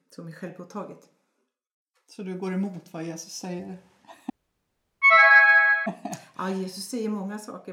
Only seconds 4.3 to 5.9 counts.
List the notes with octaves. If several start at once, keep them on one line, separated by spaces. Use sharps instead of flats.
C#6
E5
G#5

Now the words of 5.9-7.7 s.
Ja, Jesus säger många saker.